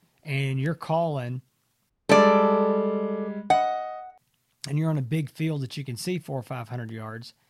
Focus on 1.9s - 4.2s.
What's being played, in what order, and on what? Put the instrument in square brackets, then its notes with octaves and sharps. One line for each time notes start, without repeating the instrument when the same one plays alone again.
[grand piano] G3 G#3 [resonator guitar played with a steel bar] A4 D5
[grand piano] D#5 [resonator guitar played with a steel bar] F#5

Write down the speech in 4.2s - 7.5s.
and you're on a big field that you can see four or five hundred yards,